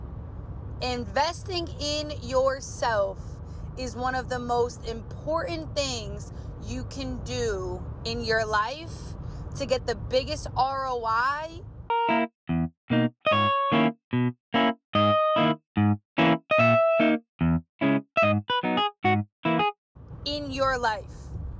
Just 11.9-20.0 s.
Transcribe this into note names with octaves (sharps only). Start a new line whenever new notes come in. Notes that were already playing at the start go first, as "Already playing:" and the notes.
Already playing: A#4
A#3 E4
E2
B2 A#3 D#4
D#5
G#2 C#5
D#3 A#3 C#4 E4
B2
A#3 C#4 E4
G#2 D#5
D#3 A#3 E4
G#2
E3 A#3 C#4 E4
D#5
A#2 E5
A#3 D#4
E2
C#3 G#3 C#4 E4
E5
G#2 D#5
B4
F#3 B3 D#4
G#4
G#2 F#4
E3 A#3 E4
G#4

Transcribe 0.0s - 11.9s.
investing in yourself is one of the most important things you can do in your life to get the biggest ROI